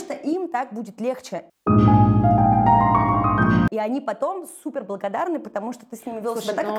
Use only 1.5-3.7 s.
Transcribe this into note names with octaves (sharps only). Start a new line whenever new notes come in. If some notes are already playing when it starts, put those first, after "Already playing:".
A#1 G#2 F3 G#3 D#6
G#5
F5
G5
G5
A#5
C6
C#6
C#6
D#6
A#1 A#2 F3 G#3 G6